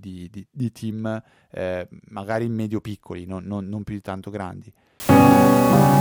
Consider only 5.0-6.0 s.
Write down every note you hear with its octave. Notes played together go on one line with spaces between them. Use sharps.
B2 G3 C#4
C#3 G3